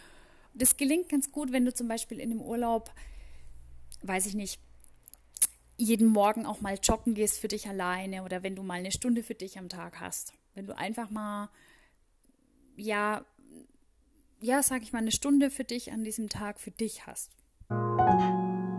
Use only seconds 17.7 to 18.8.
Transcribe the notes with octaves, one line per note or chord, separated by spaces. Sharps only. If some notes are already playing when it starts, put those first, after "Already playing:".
Already playing: A#2 G#3
F#5
F#3 G#5